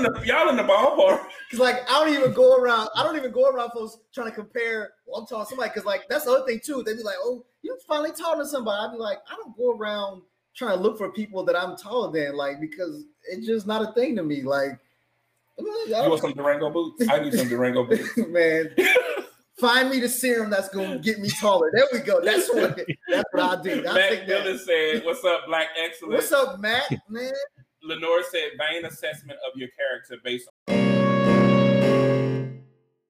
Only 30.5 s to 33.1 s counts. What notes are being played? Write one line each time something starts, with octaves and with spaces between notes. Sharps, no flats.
C2 A#2 F3 C#5
C2 A#2 F3
D2 C3 F3 G#3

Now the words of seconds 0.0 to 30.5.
the y'all in the ballpark. because like I don't even go around. I don't even go around folks trying to compare. Well, I'm talking somebody because like that's the other thing too. They'd be like, "Oh, you finally taller than somebody." I'd be like, I don't go around trying to look for people that I'm taller than, like because it's just not a thing to me. Like You want some Durango boots? I need some Durango boots. man. Find me the serum that's gonna get me taller. There we go. That's what that's what I do. I Matt Miller said, "What's up, Black Excellence?" What's up, Matt? Man. Lenore said, "Vain assessment of your character based